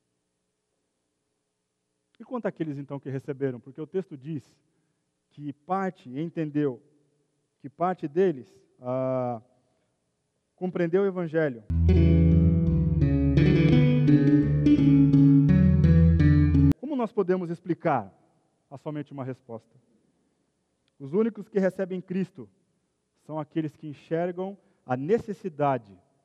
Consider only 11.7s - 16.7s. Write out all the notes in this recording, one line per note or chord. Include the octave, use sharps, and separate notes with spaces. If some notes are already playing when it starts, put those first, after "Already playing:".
Already playing: E2
F#3
C#3 E3
F#2
D2
C#3
D3 E3
F#3
E3
D3 B3
C#3 D4
D4
D2
D4
D3 C#4
D3 C#4
E2 F#3
E2 E3
E2 D3
D3 C#4